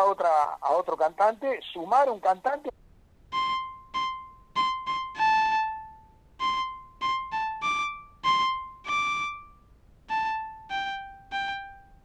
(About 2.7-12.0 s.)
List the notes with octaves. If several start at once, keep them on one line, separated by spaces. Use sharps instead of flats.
C6
C6
C6
C6
A5
C6
C6
A5
D6
C6
D6
A5
G5
G5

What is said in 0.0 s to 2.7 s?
a otra a otro cantante, sumar un cantante